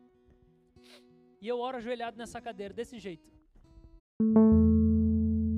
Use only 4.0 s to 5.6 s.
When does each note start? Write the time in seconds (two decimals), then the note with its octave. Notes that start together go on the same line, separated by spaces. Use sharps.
4.20 A3
4.36 A3
4.52 E2